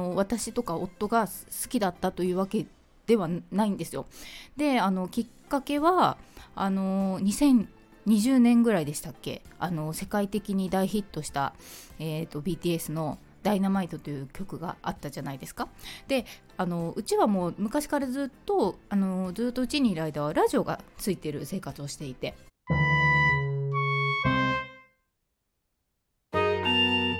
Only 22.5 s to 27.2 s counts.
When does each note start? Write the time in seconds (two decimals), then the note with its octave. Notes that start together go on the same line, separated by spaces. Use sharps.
22.70 D2 D#3 E3 B5
23.29 C#3
23.74 C#6
24.24 C2 G#3 C4 C5
26.34 F#2 D#4 G#4 A#4 D#5
26.65 B3 A5 F7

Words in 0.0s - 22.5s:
私とか夫が好きだったというわけではないんですよ。であのきっかけは あの2020年ぐらいでしたっけ？あの世界的に大ヒットした、えーと BTS のダイナマイトという曲があったじゃないですか。であのうちはもう昔からずっとあのずっとうちにいる間はラジオがついてる生活をしていて